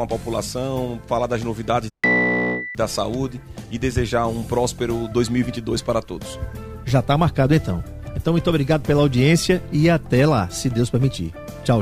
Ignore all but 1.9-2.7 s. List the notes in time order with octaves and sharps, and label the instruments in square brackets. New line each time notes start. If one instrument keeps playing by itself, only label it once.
[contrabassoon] B1 [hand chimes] B6